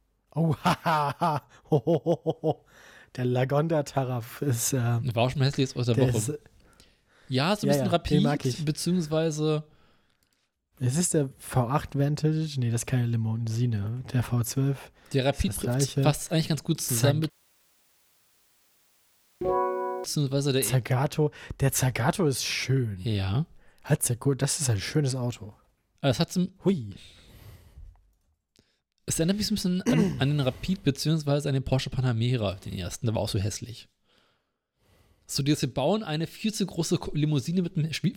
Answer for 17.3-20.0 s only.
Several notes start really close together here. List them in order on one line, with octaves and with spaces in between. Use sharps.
F#4 C#5 B4